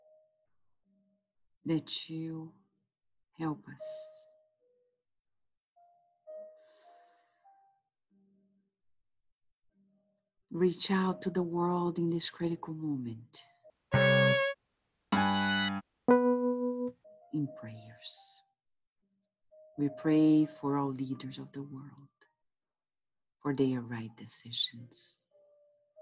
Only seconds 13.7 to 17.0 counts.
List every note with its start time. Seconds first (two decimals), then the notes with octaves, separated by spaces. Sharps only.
13.94 C3 G3 A4 C#5
15.12 G2 G#5 B5 F#6
16.08 B3 B4